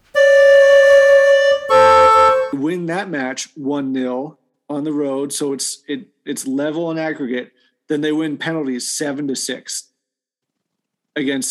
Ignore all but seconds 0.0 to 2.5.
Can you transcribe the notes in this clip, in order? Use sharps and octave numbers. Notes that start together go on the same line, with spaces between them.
C#5 D5
A4 C5 C#6
C5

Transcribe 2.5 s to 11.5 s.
win that match 1-0 on the road, so it's it it's level on aggregate. Then they win penalties 7 to 6 against